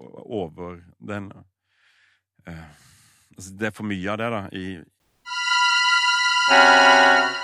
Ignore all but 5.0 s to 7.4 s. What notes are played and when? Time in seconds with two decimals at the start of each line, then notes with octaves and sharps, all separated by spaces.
5.24 B5 F6
6.50 C3 C#4 F#4